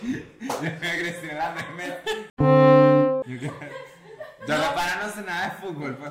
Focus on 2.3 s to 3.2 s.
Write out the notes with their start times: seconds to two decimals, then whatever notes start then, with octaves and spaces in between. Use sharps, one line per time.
2.40 D3 C4 D4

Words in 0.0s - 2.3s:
Yo me crecí Andrés Messi.